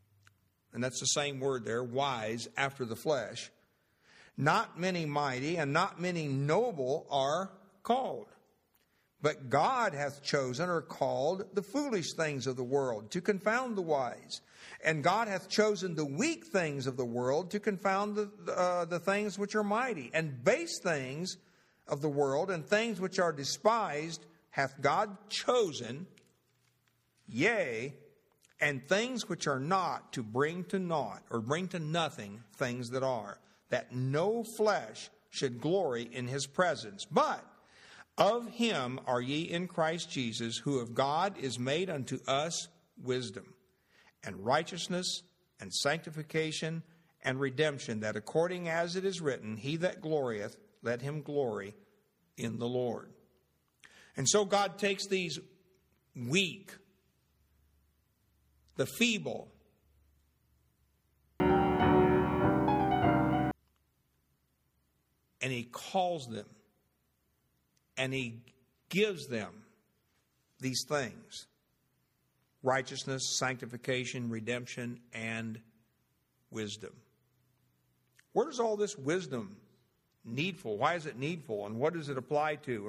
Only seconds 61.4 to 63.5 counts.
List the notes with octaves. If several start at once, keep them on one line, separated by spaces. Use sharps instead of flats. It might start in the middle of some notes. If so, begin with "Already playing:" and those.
Already playing: E1 D2 D3 F#3
G5
E1 D2 D3 F#3 F#5
C#2 C3 D#3 G3
G#5
G5
F#5
C#2 C3 D#3 G3 F5
F#5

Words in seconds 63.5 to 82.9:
And he calls them and he gives them these things righteousness, sanctification, redemption, and wisdom. Where does all this wisdom needful? Why is it needful? And what does it apply to?